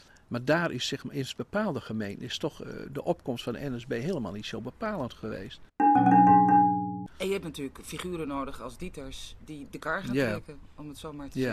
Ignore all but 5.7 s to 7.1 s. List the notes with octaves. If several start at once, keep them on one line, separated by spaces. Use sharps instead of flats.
D4
B2 F#3 C#4
C#4
D4
G#2 D4
D4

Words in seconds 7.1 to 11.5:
En je hebt natuurlijk figuren nodig als Dieters die de kar gaan yeah. trekken, om het zo maar te yeah.